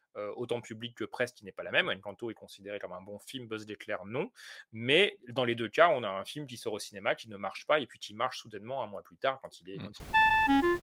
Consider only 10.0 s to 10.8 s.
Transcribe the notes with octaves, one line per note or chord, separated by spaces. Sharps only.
A5
A5
C#4
F4